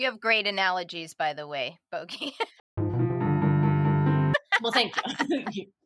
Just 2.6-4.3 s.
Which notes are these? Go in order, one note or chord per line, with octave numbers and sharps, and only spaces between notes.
G#2 F3
B2
F3
C3
G2
D3
G2 D3
G2
G2
C4